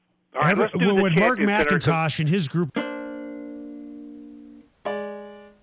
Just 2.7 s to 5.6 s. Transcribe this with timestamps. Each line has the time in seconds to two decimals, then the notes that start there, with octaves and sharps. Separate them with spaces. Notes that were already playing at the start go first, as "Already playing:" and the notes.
2.76 A#3 D4 C5
4.85 G#3 D5